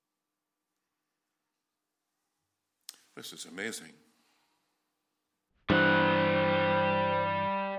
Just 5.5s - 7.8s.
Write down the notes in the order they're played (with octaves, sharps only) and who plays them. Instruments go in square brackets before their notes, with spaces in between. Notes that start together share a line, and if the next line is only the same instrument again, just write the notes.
[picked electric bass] G2 E3 [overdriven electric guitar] G3 F#5 [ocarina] C5